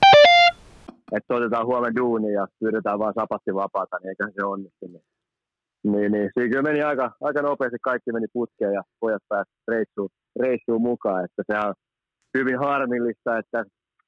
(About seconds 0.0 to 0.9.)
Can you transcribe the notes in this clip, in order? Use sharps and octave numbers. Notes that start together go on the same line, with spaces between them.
G5
D5
F5